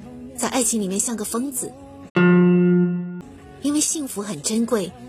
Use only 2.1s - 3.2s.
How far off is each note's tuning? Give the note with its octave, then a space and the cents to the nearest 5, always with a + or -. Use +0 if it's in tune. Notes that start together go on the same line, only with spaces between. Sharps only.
F3 +30